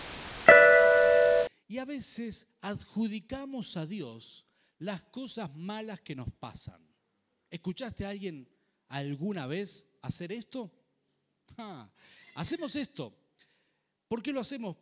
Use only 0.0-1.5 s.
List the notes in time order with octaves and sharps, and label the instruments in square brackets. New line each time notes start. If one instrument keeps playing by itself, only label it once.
[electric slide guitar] B4 D5 E5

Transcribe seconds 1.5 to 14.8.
Y a veces adjudicamos a Dios las cosas malas que nos pasan. ¿Escuchaste a alguien alguna vez hacer esto? hacemos esto. ¿Por qué lo hacemos?